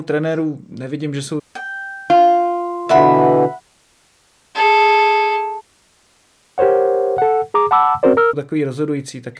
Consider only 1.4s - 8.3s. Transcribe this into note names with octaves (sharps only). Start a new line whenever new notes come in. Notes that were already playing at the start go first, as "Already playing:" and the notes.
G5
F4
B2 D3 E3 E5 F#5 B5
G#4 A4
G4 A#4 C5 C#5 F#5
A4 F#5
G#4 A#5 D6
F#5 A5 B5 D6 E6
C4 C#4 F#4 A#4 C5 D5
A#4 E6 F6